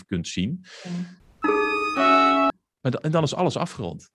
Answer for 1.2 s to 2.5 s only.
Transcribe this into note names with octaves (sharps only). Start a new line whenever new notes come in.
D#4 G#4 D#6
C#4 F#4 E5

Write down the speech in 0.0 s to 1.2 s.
kunt zien. Ja.